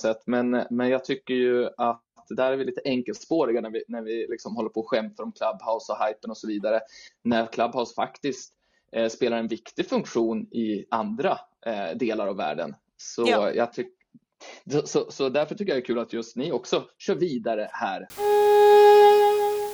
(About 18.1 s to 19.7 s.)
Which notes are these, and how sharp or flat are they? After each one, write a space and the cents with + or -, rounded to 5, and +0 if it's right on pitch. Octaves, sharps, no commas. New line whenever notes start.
G#4 -5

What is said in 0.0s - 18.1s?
sätt. Men, men jag tycker ju att där är vi lite enkelspåriga när vi, när vi liksom håller på och skämtar om Clubhouse och hypen och så vidare. När Clubhouse faktiskt eh, spelar en viktig funktion i andra eh, delar av världen. Så ja. jag tycker så, så därför tycker jag det är kul att just ni också kör vidare här,